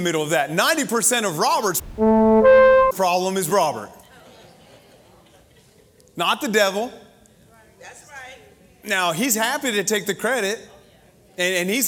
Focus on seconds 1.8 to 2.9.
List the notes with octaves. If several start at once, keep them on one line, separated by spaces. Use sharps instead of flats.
A3
C5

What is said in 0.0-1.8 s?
middle of that. 90% of Robert's